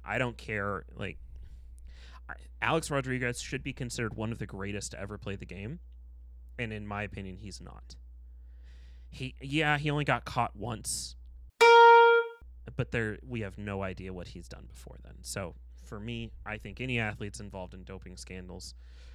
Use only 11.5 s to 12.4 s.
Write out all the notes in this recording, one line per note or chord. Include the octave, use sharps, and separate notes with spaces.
A#4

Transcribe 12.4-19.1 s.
but there we have no idea what he's done before then. So for me, I think any athletes involved in doping scandals